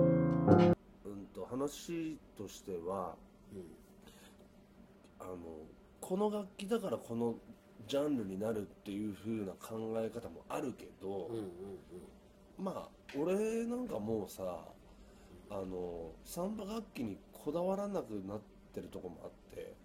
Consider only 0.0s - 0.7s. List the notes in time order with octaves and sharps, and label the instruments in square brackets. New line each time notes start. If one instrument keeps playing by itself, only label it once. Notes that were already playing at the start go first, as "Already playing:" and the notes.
Already playing: [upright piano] E2 C#3 E3 C5
G#2 F3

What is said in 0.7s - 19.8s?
うん、と話としては、あのこの楽器だからこのジャンルになるっていう風な考え方もあるけど、まあ俺なんかもうさあのサンバ楽器にこだわらなくなってるとこもあって。